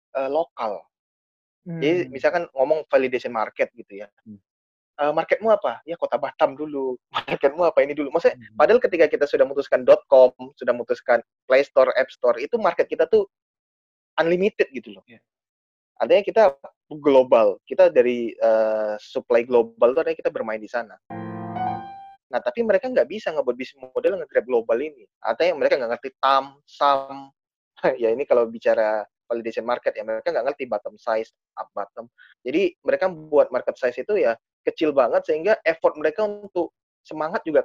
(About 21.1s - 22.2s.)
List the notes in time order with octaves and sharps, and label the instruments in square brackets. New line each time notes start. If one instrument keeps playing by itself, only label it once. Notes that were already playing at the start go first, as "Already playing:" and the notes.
Already playing: [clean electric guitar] A2 F3 A#3 [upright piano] G5
[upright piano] F#5
G5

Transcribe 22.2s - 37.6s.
Nah, tapi mereka nggak bisa ngebuat bisnis model nge-grab global ini. Artinya mereka nggak ngerti TAM, SAM. ya ini kalau bicara validation market ya mereka nggak ngerti bottom size, up bottom. Jadi mereka buat market size itu ya kecil banget sehingga effort mereka untuk semangat juga